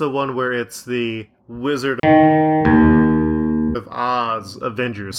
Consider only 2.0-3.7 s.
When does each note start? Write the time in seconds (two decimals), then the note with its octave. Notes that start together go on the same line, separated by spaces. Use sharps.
2.03 D#3
2.65 D#2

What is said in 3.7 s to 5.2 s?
of Oz Avengers